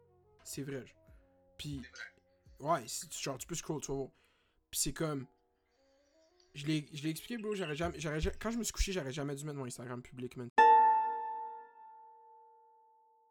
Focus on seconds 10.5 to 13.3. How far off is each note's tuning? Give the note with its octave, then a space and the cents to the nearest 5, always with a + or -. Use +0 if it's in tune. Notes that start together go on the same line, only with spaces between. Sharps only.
A#4 +0 A5 +0